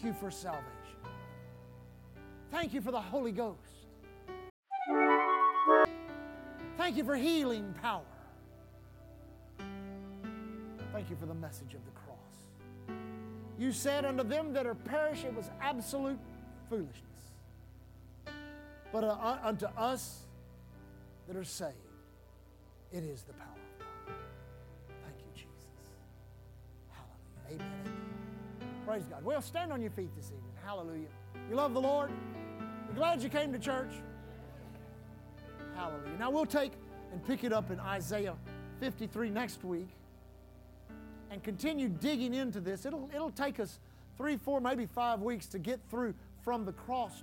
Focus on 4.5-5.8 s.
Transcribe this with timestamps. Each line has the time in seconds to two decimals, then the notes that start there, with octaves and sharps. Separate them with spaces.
4.71 G5
4.79 F#5
4.87 D4 F#4 A4 F5
4.97 F#5
5.07 B5
5.17 C6
5.25 C#6
5.40 C#6
5.53 C#6
5.66 D#4 F#4 A4 C#5 C#6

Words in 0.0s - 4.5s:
you for salvation. Thank you for the Holy Ghost.